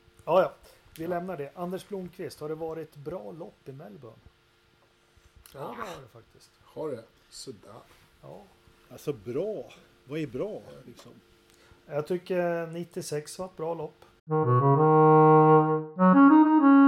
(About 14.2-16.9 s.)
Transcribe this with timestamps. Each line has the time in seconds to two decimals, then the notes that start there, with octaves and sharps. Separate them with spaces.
14.29 D#3
14.45 B2
14.60 C#3
14.76 D#3
15.98 F#3
16.14 C#4
16.30 D#4
16.44 D#4
16.60 C#4